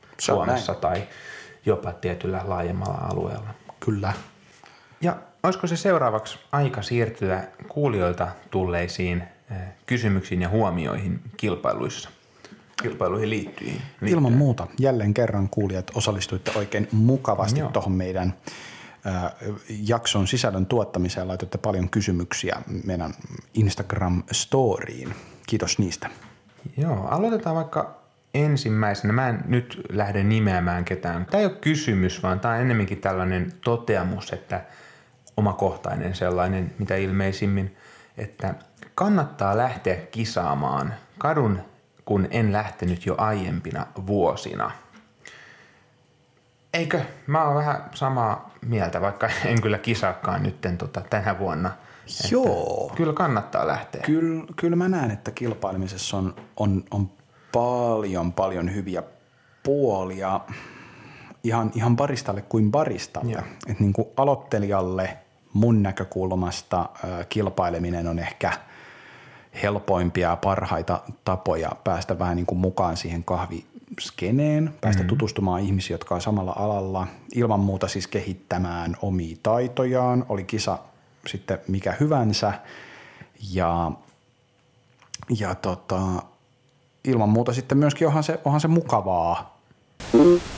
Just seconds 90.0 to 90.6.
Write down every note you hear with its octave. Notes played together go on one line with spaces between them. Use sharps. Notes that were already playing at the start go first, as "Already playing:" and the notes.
A#2
D3
F3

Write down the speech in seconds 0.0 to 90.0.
Se Suomessa tai jopa tietyllä laajemmalla alueella. Kyllä. Ja olisiko se seuraavaksi aika siirtyä kuulijoilta tulleisiin eh, kysymyksiin ja huomioihin kilpailuissa? kilpailuihin liittyen. Ilman muuta. Jälleen kerran kuulijat osallistuitte oikein mukavasti tuohon meidän jakson sisällön tuottamiseen laitatte paljon kysymyksiä meidän Instagram-storiin. Kiitos niistä. Joo, aloitetaan vaikka ensimmäisenä. Mä en nyt lähde nimeämään ketään. Tämä ei ole kysymys, vaan tämä on enemmänkin tällainen toteamus, että omakohtainen sellainen, mitä ilmeisimmin, että kannattaa lähteä kisaamaan kadun kun en lähtenyt jo aiempina vuosina. Eikö? Mä oon vähän samaa mieltä, vaikka en kyllä kisaakaan nytten tota, tänä vuonna. Joo. Kyllä kannattaa lähteä. Kyllä, kyllä mä näen, että kilpailemisessa on, on, on paljon, paljon hyviä puolia ihan, ihan baristalle kuin baristalle. Et niin kuin aloittelijalle mun näkökulmasta äh, kilpaileminen on ehkä helpoimpia ja parhaita tapoja päästä vähän niin kuin mukaan siihen kahviskeneen, päästä mm-hmm. tutustumaan ihmisiin, jotka on samalla alalla, ilman muuta siis kehittämään omia taitojaan, oli kisa sitten mikä hyvänsä ja, ja tota, ilman muuta sitten myöskin onhan se, onhan se mukavaa,